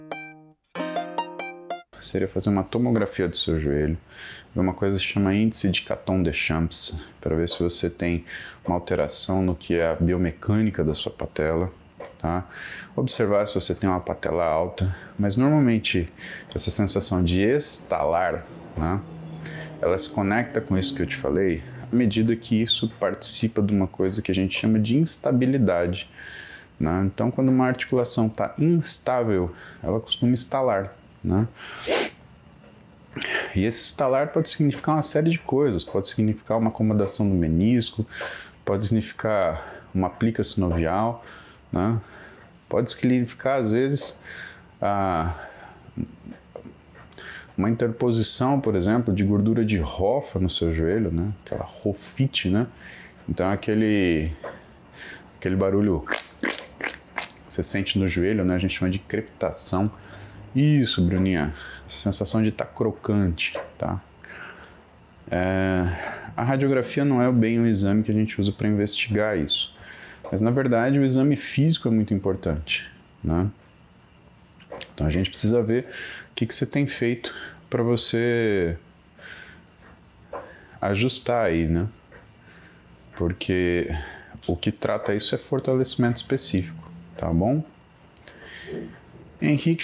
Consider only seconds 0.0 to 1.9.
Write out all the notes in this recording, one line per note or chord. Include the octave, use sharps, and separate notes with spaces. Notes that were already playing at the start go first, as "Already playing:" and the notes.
Already playing: D#3
G5
F3 C4 D#4
F5
A#5
G5
F5